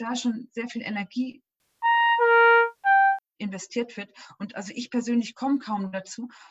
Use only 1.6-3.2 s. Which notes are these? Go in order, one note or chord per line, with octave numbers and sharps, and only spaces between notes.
A#5
A#4
G5